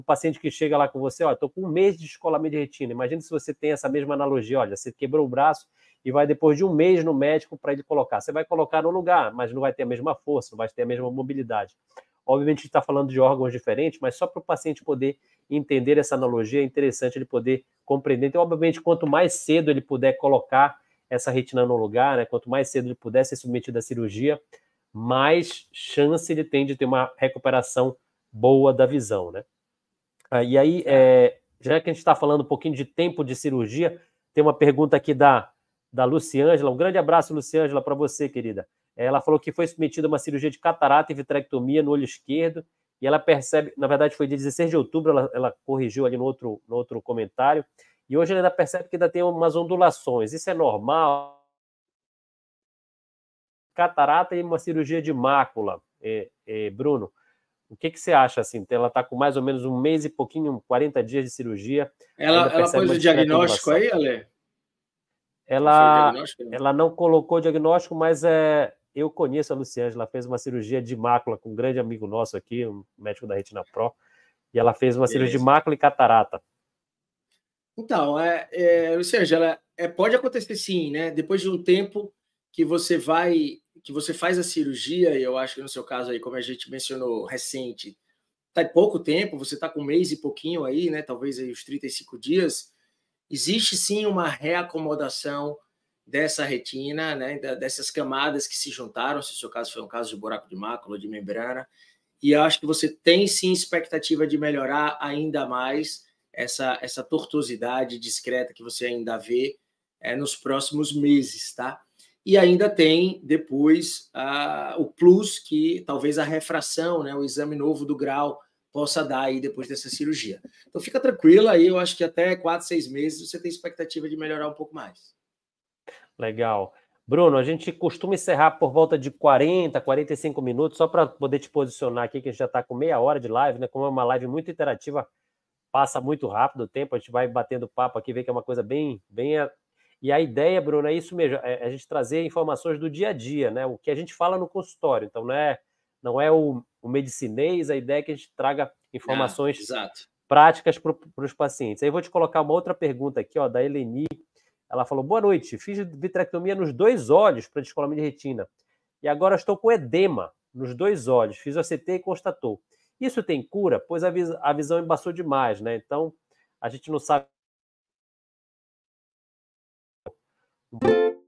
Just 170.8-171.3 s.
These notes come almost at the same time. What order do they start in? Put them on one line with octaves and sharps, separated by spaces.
C4 G4 A4 F4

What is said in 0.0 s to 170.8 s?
o paciente que chega lá com você, olha, estou com um mês de descolamento de retina. Imagina se você tem essa mesma analogia, olha, você quebrou o braço e vai depois de um mês no médico para ele colocar. Você vai colocar no lugar, mas não vai ter a mesma força, não vai ter a mesma mobilidade. Obviamente, a gente está falando de órgãos diferentes, mas só para o paciente poder entender essa analogia, é interessante ele poder compreender. Então, obviamente, quanto mais cedo ele puder colocar essa retina no lugar, né, quanto mais cedo ele puder ser submetido à cirurgia, mais chance ele tem de ter uma recuperação boa da visão, né? Ah, e aí, é, já que a gente está falando um pouquinho de tempo de cirurgia, tem uma pergunta aqui da, da Luciângela. Um grande abraço, Luciângela, para você, querida. Ela falou que foi submetida a uma cirurgia de catarata e vitrectomia no olho esquerdo, e ela percebe, na verdade foi dia 16 de outubro, ela, ela corrigiu ali no outro, no outro comentário, e hoje ela ainda percebe que ainda tem umas ondulações. Isso é normal? Catarata e uma cirurgia de mácula, é, é, Bruno. O que, que você acha assim? Ela está com mais ou menos um mês e pouquinho, 40 dias de cirurgia. Ela, ela pôs o diagnóstico aí, Ale? Ela, não ela não colocou o diagnóstico, mas é, eu conheço a Luciane, ela fez uma cirurgia de mácula com um grande amigo nosso aqui, um médico da Retina Pro, e ela fez uma cirurgia de mácula e catarata. Então, é, é, Luciane, ela, é, pode acontecer sim, né? Depois de um tempo que você vai que você faz a cirurgia, e eu acho que no seu caso aí, como a gente mencionou, recente, tá pouco tempo, você está com um mês e pouquinho aí, né? Talvez aí os 35 dias, existe sim uma reacomodação dessa retina, né? Dessas camadas que se juntaram, se o seu caso foi um caso de buraco de mácula, de membrana, e eu acho que você tem sim expectativa de melhorar ainda mais essa, essa tortuosidade discreta que você ainda vê é, nos próximos meses, tá? E ainda tem depois a, o plus que talvez a refração, né, o exame novo do grau possa dar aí depois dessa cirurgia. Então fica tranquila aí, eu acho que até quatro, seis meses você tem expectativa de melhorar um pouco mais. Legal. Bruno, a gente costuma encerrar por volta de 40, 45 minutos, só para poder te posicionar aqui, que a gente já está com meia hora de live, né? Como é uma live muito interativa, passa muito rápido o tempo, a gente vai batendo papo aqui, vê que é uma coisa bem, bem e a ideia, Bruno, é isso mesmo, é a gente trazer informações do dia a dia, né? O que a gente fala no consultório. Então, não é, não é o, o medicinês, a ideia é que a gente traga informações ah, práticas para os pacientes. Aí eu vou te colocar uma outra pergunta aqui, ó, da Eleni. Ela falou: boa noite, fiz vitrectomia nos dois olhos para descolamento de retina. E agora estou com edema nos dois olhos. Fiz o CT e constatou. Isso tem cura? Pois a, vis a visão embaçou demais, né? Então, a gente não sabe um